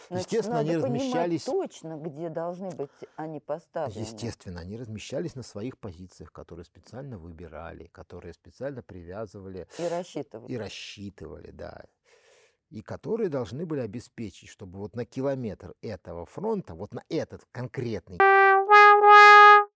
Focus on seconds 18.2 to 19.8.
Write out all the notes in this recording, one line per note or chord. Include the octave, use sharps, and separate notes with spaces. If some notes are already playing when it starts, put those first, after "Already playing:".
Already playing: G4
G#4
G#4